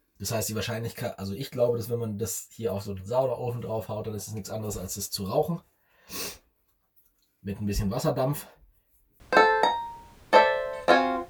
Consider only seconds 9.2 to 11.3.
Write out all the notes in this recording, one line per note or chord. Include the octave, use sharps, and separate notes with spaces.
A4 C5
A#5
A4 C5 D5 E5
C4 F4 F#4 G#5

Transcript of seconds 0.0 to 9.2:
Das heißt, die Wahrscheinlichkeit, also ich glaube, dass wenn man das hier auf so einen Saunaofen draufhaut, dann ist es nichts anderes als es zu rauchen. Mit ein bisschen Wasserdampf.